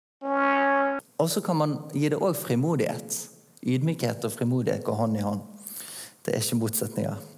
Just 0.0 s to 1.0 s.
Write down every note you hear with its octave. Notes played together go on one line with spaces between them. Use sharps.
C#4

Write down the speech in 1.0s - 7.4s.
Og så kan man gi det òg frimodighet. Ydmykhet og frimodighet går hånd i hånd. Det er ikke motsetninger.